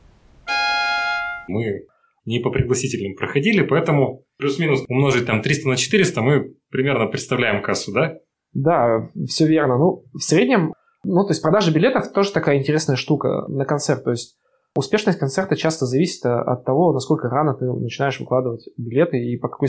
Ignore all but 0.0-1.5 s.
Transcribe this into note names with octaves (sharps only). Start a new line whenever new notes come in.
F5 G#5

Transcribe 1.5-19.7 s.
Мы не по пригласительным проходили, поэтому плюс-минус умножить там 300 на 400, мы примерно представляем кассу, да? Да, все верно. Ну, в среднем, ну, то есть продажа билетов тоже такая интересная штука на концерт. То есть успешность концерта часто зависит от того, насколько рано ты начинаешь выкладывать билеты и по какой